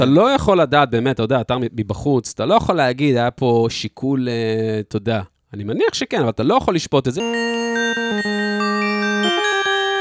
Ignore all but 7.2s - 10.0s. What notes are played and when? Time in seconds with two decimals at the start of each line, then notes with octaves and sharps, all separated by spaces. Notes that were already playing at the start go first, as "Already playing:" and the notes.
Already playing: A#3 F7
7.34 A#6
7.54 F7
7.76 G6
7.97 A#3 G6
8.11 G#3
8.18 A#6
8.25 G#3
8.39 A#6
8.60 D6
8.82 D7
9.02 G6
9.23 F4 G7
9.37 G#4
9.44 G#6
9.52 G4
9.66 G4 G#6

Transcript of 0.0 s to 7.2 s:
לא יכול לדעת, באמת, אתה יודע, אתה מבחוץ, אתה לא יכול להגיד, היה פה שיקול, אה, אתה יודע. אני מניח שכן, אבל אתה לא יכול לשפוט את זה.